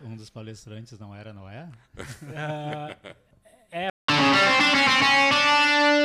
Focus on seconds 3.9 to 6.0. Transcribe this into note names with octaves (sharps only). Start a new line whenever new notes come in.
D3
C#3
G3
C4
D4
C#4
C4
C#4
D4